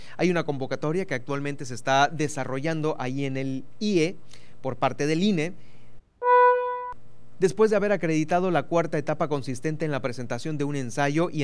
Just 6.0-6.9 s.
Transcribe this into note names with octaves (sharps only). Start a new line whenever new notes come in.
B4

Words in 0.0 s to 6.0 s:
Hay una convocatoria que actualmente se está desarrollando ahí en el IE por parte del INE,